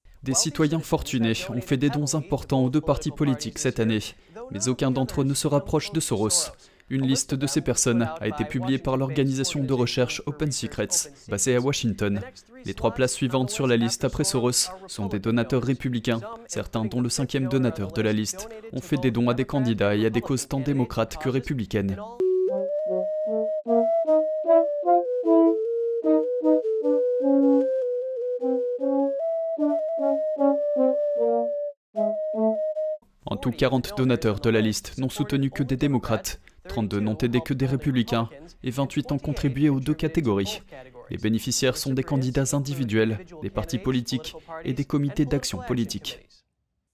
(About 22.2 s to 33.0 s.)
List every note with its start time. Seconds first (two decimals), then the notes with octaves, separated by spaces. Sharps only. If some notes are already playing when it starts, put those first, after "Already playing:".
Already playing: F#4
22.48 G3 C5
22.58 C#5
22.69 D5
22.79 D#5
22.88 F#3
23.28 A3
23.67 A#3 E5
24.06 D#4 D#5
24.46 E4 D5
24.85 F4 C5
25.05 B4
25.25 E4 A4
25.45 A4
25.65 A#4
26.04 D#4 A#4
26.24 B4
26.43 D#4 B4
26.63 A4
26.83 D4 B4
27.22 C#4 C5
27.42 B4
27.61 C5
27.82 B4
28.02 C5
28.17 A#4
28.22 B4
28.40 C4 B4
28.80 C#4 C5
29.00 C#5
29.20 E5
29.59 D4 D#5
29.69 E5
29.79 D#5
29.89 E5
29.99 C#4 D#5
30.38 C#4 D5
30.77 C4
31.17 A#3
31.96 G#3 E5
32.15 D#5
32.35 A3 E5
32.55 D#5
32.75 D#5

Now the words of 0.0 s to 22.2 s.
Des citoyens fortunés ont fait des dons importants aux deux partis politiques cette année, mais aucun d'entre eux ne se rapproche de Soros. Une liste de ces personnes a été publiée par l'organisation de recherche Open Secrets, basée à Washington. Les trois places suivantes sur la liste après Soros sont des donateurs républicains. Certains, dont le cinquième donateur de la liste, ont fait des dons à des candidats et à des causes tant démocrates que républicaines.